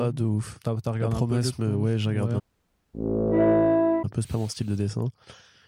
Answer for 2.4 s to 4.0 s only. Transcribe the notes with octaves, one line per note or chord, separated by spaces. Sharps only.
A1
E4